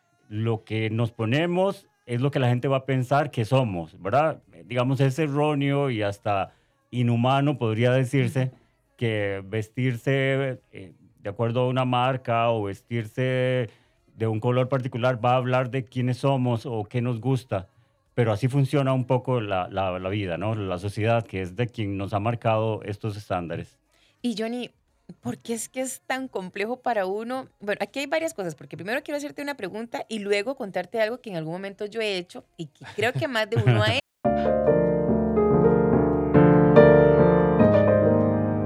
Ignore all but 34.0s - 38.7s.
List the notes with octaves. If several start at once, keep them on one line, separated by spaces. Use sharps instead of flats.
D2 D5 F5
C5 D#5
D3 F3 A#4 D5
D2
G#4
D3 F3
A#4
D2
D3 F3
D2 A#4 D5
D3 F3
G#2 D#5
D5
C5 D#5
D#3 A#3